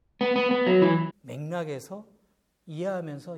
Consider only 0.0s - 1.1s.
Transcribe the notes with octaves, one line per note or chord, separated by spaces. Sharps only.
B3
B3
B3
F#3
E3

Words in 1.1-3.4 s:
맥락에서 이해하면서